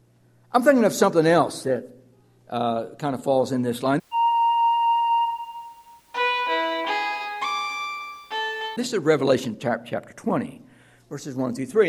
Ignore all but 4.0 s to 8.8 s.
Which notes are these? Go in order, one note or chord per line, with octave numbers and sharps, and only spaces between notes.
A#5
B4
E4
G#4
D6
A4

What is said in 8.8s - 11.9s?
This is Revelation chapter 20, verses 1 through 3.